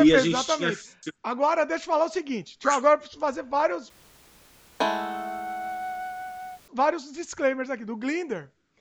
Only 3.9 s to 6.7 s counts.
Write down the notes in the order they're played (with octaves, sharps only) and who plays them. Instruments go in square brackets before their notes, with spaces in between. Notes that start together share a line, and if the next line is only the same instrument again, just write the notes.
[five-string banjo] G#3 A3 E4 [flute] F#5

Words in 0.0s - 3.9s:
efeito, exatamente. Tinha... Agora, deixa eu falar o seguinte. Deixa eu agora fazer vários,